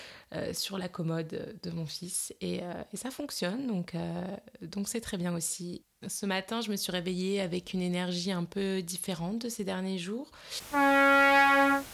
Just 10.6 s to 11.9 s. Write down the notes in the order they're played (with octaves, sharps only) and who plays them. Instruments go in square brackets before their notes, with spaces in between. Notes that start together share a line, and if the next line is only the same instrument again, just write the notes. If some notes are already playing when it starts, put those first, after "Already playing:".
[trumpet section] C#4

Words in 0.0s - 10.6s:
euh, sur la commode de mon fils et, ça fonctionne donc donc c'est très bien aussi. Ce matin, je me suis réveillée avec une énergie un peu différente de ces derniers jours.